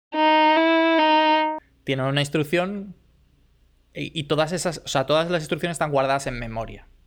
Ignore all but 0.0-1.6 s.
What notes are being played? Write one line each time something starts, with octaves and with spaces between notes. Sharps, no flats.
D#4
E4
D#4